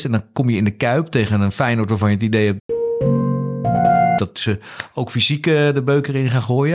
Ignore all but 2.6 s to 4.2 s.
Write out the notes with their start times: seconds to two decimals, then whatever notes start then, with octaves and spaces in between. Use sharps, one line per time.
2.69 A#4
3.01 C#3 F#3 A#3 C5
3.64 A#2 F3 A#3 F5
3.75 F#5
3.85 F5
3.95 F#5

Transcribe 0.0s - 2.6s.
En dan kom je in de Kuip tegen een Feyenoord waarvan je het idee hebt